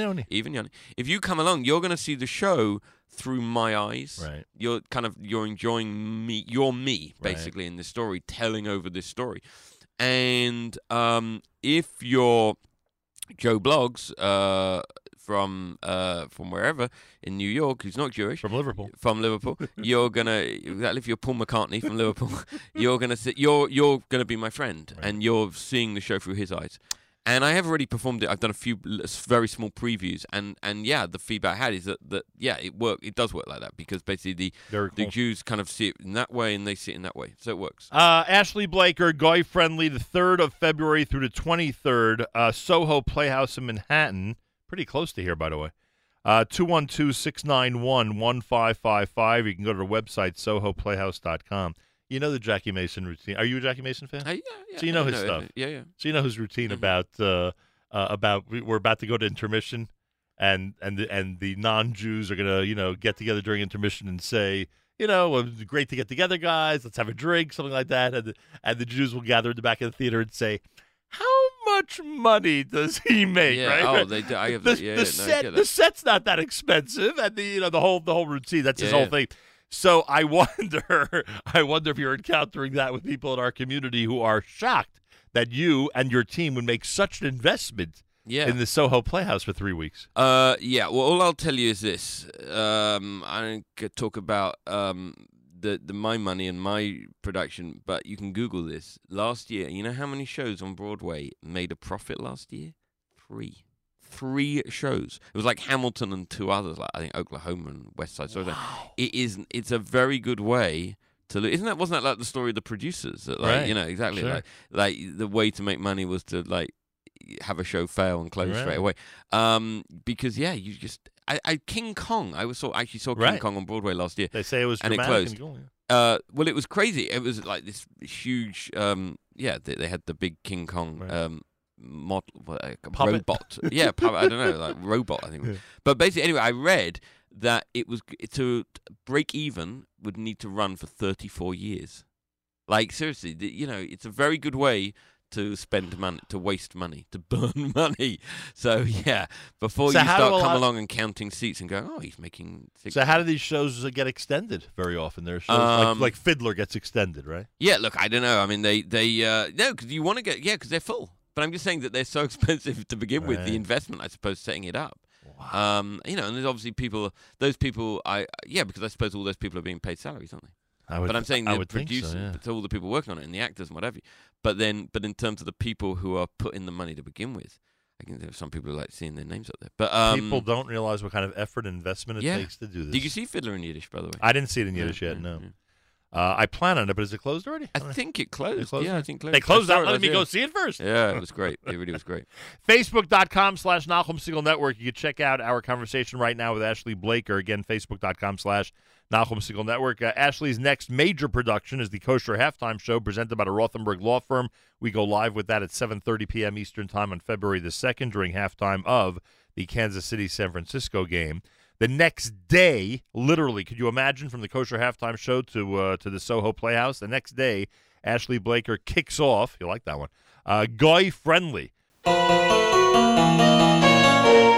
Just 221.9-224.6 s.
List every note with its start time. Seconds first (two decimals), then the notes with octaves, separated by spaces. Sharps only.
222.06 F3 B4
222.29 F3
222.50 A3
222.73 F#4
222.94 A#3
223.17 E3
223.39 A#3 D#5
223.60 E3
223.82 A#2 C#5
224.04 C#4
224.26 A#2 A#4